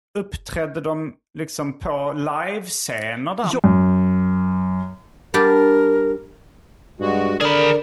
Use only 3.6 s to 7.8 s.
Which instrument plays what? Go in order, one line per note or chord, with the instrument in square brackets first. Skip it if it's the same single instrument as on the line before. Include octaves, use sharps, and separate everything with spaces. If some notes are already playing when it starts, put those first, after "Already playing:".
[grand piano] F#2
[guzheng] G3 D4 G4 [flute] A#4
[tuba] G2 [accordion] G#3 F#4
[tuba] D3 [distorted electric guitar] G#4 B5 [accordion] A#4 [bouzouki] D5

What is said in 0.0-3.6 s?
uppträdde de liksom på livescener där Ja.